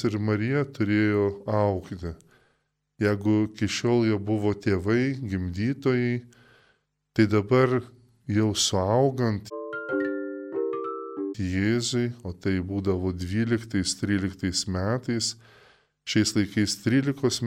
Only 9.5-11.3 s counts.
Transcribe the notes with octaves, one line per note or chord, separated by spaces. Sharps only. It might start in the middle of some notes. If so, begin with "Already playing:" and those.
Already playing: E4 A4 D5 C6
F6
D4 G4 C5 F6
A#6
A6
E4 G4 A#4
D6
E6
D4 G4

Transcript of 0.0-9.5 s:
ir Marija turėjo aukti. Jeigu iki šiol jie buvo tėvai, gimdytojai, Tai dabar jau suaugant